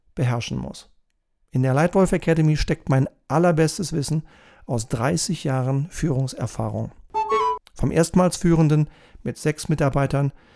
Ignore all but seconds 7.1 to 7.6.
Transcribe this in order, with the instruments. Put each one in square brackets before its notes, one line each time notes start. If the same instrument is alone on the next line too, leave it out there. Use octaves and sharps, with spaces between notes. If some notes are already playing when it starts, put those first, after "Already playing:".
[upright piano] G#4 [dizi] A5
[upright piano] A4 [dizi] C#6
[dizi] B5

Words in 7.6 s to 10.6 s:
Vom erstmals Führenden mit sechs Mitarbeitern